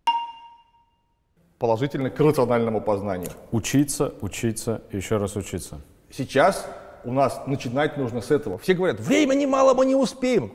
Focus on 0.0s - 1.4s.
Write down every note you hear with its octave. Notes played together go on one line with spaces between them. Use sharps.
A#5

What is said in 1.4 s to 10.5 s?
положительно к рациональному познанию. Учиться, учиться, еще раз учиться. Сейчас у нас начинать нужно с этого. Все говорят, времени мало, мы не успеем.